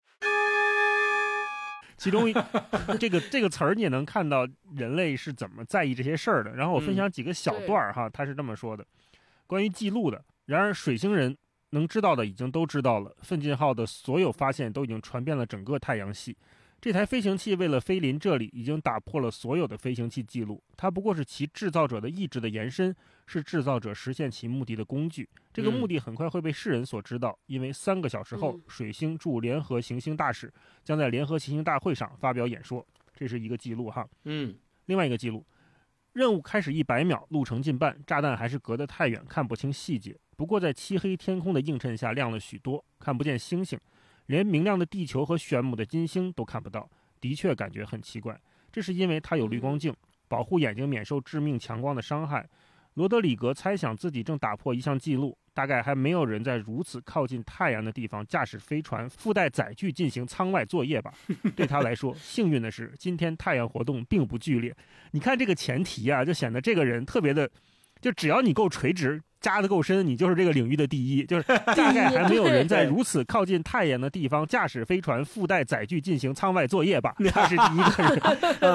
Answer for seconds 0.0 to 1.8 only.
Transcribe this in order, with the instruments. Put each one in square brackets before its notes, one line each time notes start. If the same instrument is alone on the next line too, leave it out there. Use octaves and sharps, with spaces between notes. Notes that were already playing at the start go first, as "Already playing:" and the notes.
[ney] G#4 [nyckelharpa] G#5 D6 [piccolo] A6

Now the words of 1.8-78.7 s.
其中这个这个词儿你也能看到人类是怎么在意这些事儿的。然后我分享几个小段儿哈，他是这么说的：关于记录的，然而水星人能知道的已经都知道了，奋进号的所有发现都已经传遍了整个太阳系。这台飞行器为了飞临这里，已经打破了所有的飞行器记录。它不过是其制造者的意志的延伸，是制造者实现其目的的工具。这个目的很快会被世人所知道，因为三个小时后，水星驻联合行星大使将在联合行星大会上发表演说。这是一个记录哈。嗯，另外一个记录，任务开始一百秒，路程近半，炸弹还是隔得太远，看不清细节。不过在漆黑天空的映衬下，亮了许多，看不见星星。连明亮的地球和炫目的金星都看不到，的确感觉很奇怪。这是因为它有滤光镜，保护眼睛免受致命强光的伤害。罗德里格猜想自己正打破一项记录，大概还没有人在如此靠近太阳的地方驾驶飞船附带载具进行舱外作业吧？对他来说，幸运的是今天太阳活动并不剧烈。你看这个前提啊，就显得这个人特别的，就只要你够垂直。扎得够深，你就是这个领域的第一。就是大概还没有人在如此靠近太阳的地方驾驶飞船附带载具进行舱外作业吧？他是第一个人。